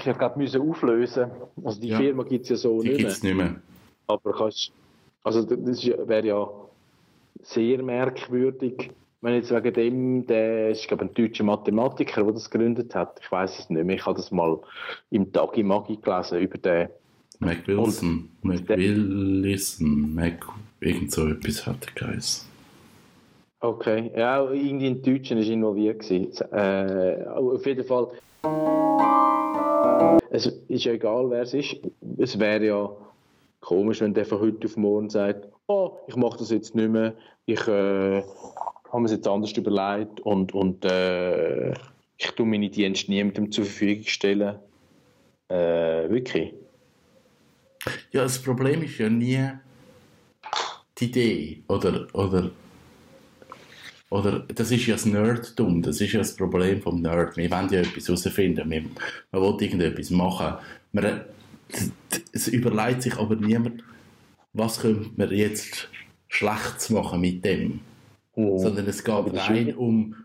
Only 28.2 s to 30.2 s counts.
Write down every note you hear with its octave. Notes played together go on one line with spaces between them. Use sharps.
D#3
C#4
D#4 B5 C6 D6
D4 E5
B2
G#2 E3